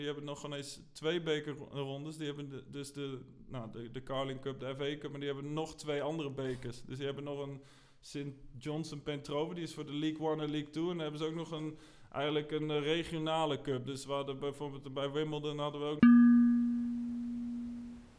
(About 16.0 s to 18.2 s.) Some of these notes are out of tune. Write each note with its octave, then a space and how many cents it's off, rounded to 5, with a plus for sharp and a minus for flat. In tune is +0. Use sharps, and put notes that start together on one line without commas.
A#3 +45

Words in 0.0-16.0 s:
die hebben nog ineens twee bekerrondes. Die hebben dus de, nou, de, de Carling Cup, de FA Cup, maar die hebben nog twee andere bekers. Dus die hebben nog een St. Johnson Pentrove, die is voor de League One en League Two. En dan hebben ze ook nog een, eigenlijk een regionale cup. Dus we hadden bijvoorbeeld bij Wimbledon hadden we ook